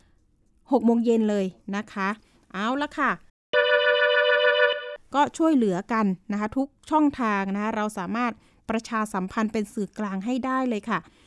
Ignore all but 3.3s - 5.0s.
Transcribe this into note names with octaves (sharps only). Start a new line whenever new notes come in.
B4 D5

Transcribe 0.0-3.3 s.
6 โมงเย็นเลยนะคะ เอาละค่ะ